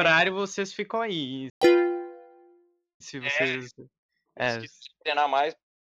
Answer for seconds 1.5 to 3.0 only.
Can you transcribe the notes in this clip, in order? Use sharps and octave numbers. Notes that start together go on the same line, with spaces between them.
F4 B4 G5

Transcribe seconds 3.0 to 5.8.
Se vocês. É, Se quiser treinar mais,